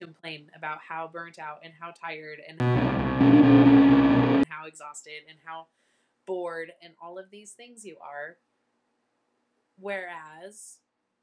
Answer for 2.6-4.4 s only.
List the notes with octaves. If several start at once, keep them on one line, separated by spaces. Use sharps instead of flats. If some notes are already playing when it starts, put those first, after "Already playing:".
Already playing: B2
C2
C2
B2 C#4
D4
B2 C#4
C2 C#4
C2
B2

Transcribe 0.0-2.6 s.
complain about how burnt out and how tired and